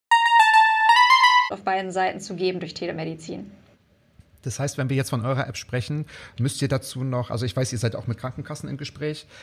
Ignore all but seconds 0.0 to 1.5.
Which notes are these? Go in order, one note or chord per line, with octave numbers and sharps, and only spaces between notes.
A#5
A#5
A5
A5
A#5
B5
C6
B5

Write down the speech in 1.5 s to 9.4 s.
auf beiden Seiten zu geben durch Telemedizin. Das heißt, wenn wir jetzt von eurer App sprechen, müsst ihr dazu noch, also ich weiß, ihr seid auch mit Krankenkassen im Gespräch,